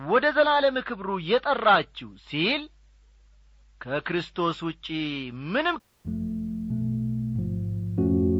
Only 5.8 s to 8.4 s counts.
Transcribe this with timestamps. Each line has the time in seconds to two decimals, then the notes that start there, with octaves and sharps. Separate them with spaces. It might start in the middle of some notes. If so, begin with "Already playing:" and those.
6.05 G#1 F#2 F3 A3
6.68 B1 B2 A3
7.34 A1 G#2 F3
7.98 F2 F3 A3 C#4 F#4